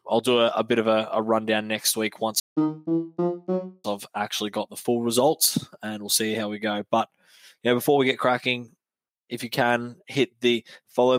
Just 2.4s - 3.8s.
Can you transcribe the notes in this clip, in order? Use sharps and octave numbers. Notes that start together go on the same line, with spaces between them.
D#3
E3
F3
F#3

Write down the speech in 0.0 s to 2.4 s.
I'll do a, a bit of a, a, rundown next week once